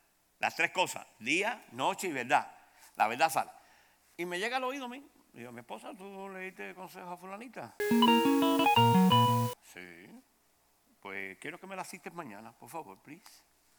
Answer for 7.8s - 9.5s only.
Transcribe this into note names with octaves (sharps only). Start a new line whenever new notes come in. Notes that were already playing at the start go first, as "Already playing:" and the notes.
Already playing: G#4
A#3
B5
E4 A#4 A#5
C#4
E4
E4
G#5
A#2 A#4 A#5
F#3
A#2 B4 B5
A#2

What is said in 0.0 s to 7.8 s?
Las tres cosas, día, noche y verdad. La verdad sale. Y me llega al oído a mí. Digo, mi esposa, ¿tú le diste consejo a fulanita?